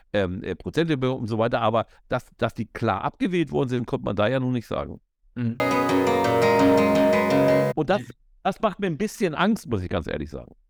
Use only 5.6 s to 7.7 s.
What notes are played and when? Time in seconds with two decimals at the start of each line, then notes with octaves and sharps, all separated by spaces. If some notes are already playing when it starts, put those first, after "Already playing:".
Already playing: F#2 B2 C#4 D#4 F#4 G#4
5.71 B3
5.89 F#2
6.07 A#3
6.24 A#2
6.42 G#3 A#4
6.59 F#2
6.77 G#3
6.95 F#2
7.13 G#3 B4
7.30 C#3
7.48 G#3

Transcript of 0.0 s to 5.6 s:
ähm, äh, Prozente und so weiter, aber dass, dass die klar abgewählt worden sind, konnte man da ja noch nicht sagen. Mhm.